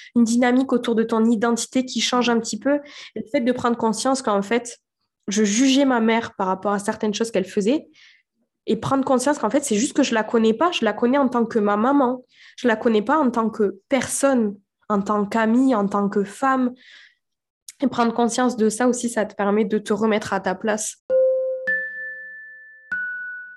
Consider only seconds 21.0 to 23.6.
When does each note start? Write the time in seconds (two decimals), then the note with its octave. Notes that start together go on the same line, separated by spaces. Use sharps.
21.10 C5
21.67 A6
22.92 F#6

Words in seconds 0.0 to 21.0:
une dynamique autour de ton identité qui change un petit peu. le fait de prendre conscience qu'en fait, je jugeais ma mère par rapport à certaines choses qu'elle faisait, et prendre conscience qu'en fait, c'est juste que je la connais pas, je la connais en tant que ma maman, je la connais pas en tant que personne, en tant qu'amie, en tant que femme. Et prendre conscience de ça aussi, ça te permet de te remettre à ta place,